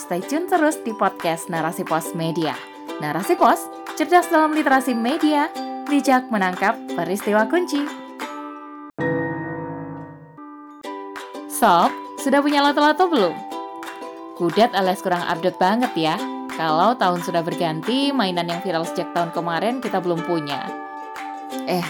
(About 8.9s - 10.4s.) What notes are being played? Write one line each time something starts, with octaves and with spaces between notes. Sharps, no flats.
G#1 C#3 E3 B4 A#5 A#6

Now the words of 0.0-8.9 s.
stay tune terus di podcast Narasi Pos Media. Narasi Pos, cerdas dalam literasi media, bijak menangkap peristiwa kunci.